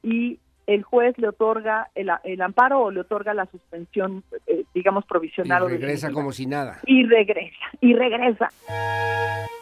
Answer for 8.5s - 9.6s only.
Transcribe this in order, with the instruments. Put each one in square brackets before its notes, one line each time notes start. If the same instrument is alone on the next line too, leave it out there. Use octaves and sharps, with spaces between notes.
[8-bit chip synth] G#2 E5 [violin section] A#4 [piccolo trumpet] G#5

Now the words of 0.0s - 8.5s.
y el juez le otorga el, el amparo o le otorga la suspensión, eh, digamos, Y provisional. o regresa como si nada. Y regresa, y regresa.